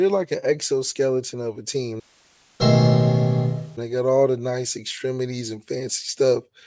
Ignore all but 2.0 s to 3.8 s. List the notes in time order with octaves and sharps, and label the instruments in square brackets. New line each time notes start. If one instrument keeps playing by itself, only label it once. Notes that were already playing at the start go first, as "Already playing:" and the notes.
[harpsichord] A1 B2 D#3 G#3 E5 C6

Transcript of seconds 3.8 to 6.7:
They got all the nice extremities and fancy stuff,